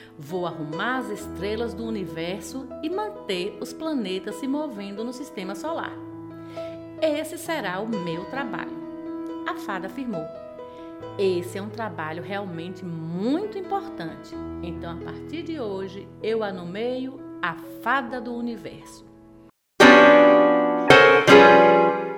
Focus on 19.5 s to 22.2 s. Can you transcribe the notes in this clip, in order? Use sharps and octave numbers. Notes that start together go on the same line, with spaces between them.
F3 B3 C#4 D4 F#4 G4
A4 A#4 C5 C#5 F#5 G#5
F3 G3 C#4 G4 G#4 B4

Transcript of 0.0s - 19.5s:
Vou arrumar as estrelas do universo e manter os planetas se movendo no sistema solar. Esse será o meu trabalho. A fada afirmou. Esse é um trabalho realmente muito importante. Então, a partir de hoje, eu a nomeio a fada do universo.